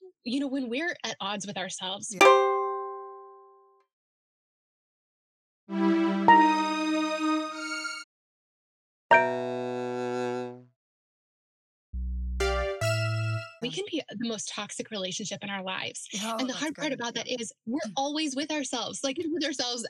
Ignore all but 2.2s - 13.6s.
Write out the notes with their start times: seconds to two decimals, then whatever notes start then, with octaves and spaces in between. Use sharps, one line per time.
2.21 G4 C5
5.67 G3 E4
6.28 D#4 A#5 D#6
7.49 F6 C#7
9.11 B2 E5 A#5 G6 D7
11.93 B1
12.40 G4 D5 F5
12.81 A2 E5 F6 E7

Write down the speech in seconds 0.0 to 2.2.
you know, when we're at odds with ourselves, yeah.